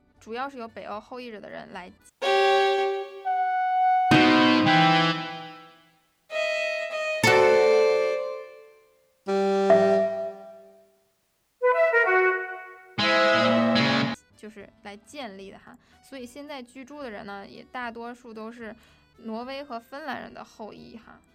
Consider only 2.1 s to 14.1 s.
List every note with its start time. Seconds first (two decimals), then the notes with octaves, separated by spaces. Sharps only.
2.21 G4 C#5
3.27 F#5
4.11 B2 D#4 C5
4.66 E3 G5
6.30 D#5 E5
6.90 D#5
7.23 F#4 A4 C5 D5
9.28 G3
9.70 E5
11.61 B4
11.73 E5
11.91 A#4
12.05 F#4
13.00 G#3 E4 C5 E5
13.36 A#2
13.76 C#3 G#3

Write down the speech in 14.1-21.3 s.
就是来建立的哈。所以现在居住的人呢，也大多数都是挪威和芬兰人的后裔哈。